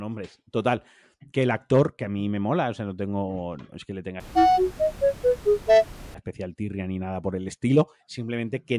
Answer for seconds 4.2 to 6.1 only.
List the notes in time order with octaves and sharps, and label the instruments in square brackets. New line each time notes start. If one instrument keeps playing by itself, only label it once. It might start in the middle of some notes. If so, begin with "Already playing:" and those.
[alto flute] E4 [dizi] F#5
[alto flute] F#4
D#5
C#5
B4
G#4
[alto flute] A4 [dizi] E5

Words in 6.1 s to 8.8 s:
especial tirria ni nada por el estilo, simplemente que